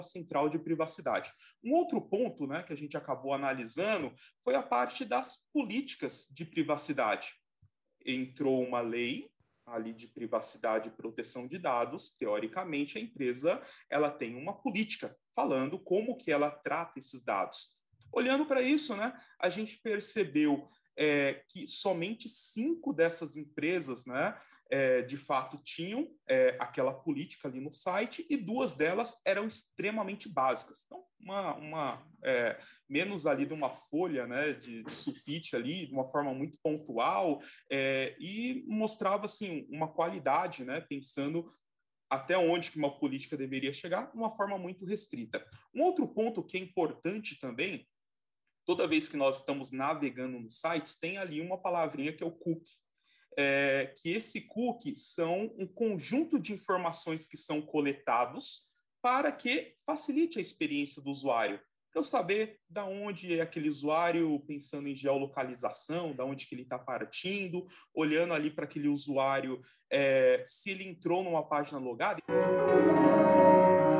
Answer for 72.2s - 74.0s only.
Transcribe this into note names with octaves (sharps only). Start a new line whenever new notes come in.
F#3 B4
F#3
F#3 G#4
F#4
F#3 E4
D#3 D#4
C#4
G#2 D#4
F#3 D#4
F#3 C#4
D#4
F#3
F#3
D#3